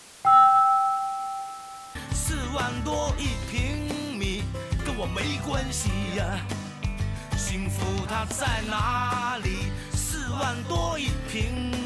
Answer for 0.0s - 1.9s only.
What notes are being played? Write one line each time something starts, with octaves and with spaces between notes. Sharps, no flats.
G5 E6